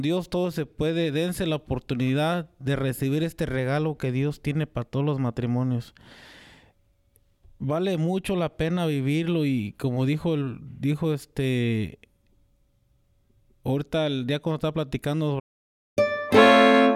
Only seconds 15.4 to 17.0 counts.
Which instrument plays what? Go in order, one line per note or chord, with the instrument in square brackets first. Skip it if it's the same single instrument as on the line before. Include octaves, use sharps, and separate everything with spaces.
[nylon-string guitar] D5
[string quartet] A3 F4 C#5 [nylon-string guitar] C4 A4